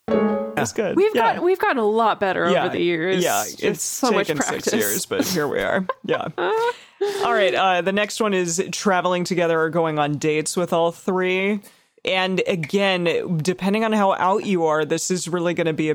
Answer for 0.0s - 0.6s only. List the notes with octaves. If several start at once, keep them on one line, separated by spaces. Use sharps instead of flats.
G#3 A3 C#5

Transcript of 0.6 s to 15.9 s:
It was good. We've yeah. got we've gotten a lot better yeah. over the years. Yeah. Just It's so much taken practice. six years, but here we are. Yeah. all right. Uh, the next one is traveling together or going on dates with all three. And again, depending on how out you are, this is really going to be a